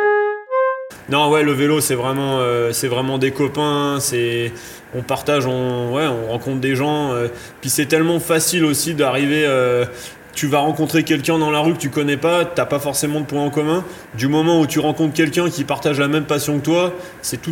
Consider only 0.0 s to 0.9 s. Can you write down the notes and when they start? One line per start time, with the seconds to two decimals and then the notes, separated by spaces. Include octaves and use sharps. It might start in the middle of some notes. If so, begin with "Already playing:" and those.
Already playing: G#4
0.49 C5